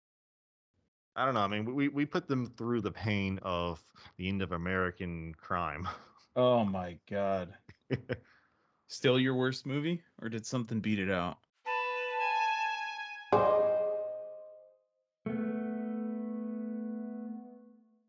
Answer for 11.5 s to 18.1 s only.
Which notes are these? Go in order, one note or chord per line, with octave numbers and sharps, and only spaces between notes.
B4 A5
G#5
G#4 C5 D5 D#5
A3 B3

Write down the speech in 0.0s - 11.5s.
I don't know. I mean, we we put them through the pain of the end of American crime. oh my god, still your worst movie, or did something beat it out?